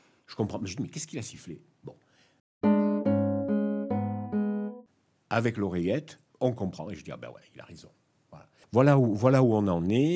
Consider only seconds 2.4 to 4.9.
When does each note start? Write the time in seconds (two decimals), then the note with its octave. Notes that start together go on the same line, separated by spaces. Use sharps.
2.63 G#3 D4
3.05 G#2 C#4
3.48 G#3
3.90 G#2 B3
4.32 G#3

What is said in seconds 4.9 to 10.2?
avec l'oreillette, on comprend. Et je dis, ah ben ouais, il a raison. Voilà où, voilà où on en est